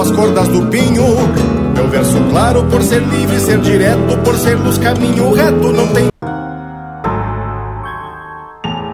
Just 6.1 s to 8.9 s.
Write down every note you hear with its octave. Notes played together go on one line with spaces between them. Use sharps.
D#2 A#3 C4 F#5
G#1 D2 G#2 F#3 D#4 A4 C5
C#6 G6 G#6
E2 A2 A5 F7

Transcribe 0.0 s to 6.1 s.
às cordas do pinho. Meu verso claro por ser livre, ser direto, por ser luz caminho reto, não tem